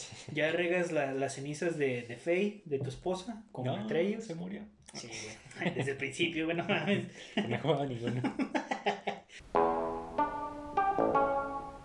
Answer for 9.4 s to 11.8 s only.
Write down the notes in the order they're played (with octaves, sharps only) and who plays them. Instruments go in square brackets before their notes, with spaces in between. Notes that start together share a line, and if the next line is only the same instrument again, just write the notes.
[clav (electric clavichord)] E2
D4
G4
A1
C#4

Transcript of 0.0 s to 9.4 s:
Ya regas la- las cenizas de, de Faye, de tu esposa, con no, Atreus. se murió. Sí, güey. Desde el principio, güey, no mames. No jugaba ninguno.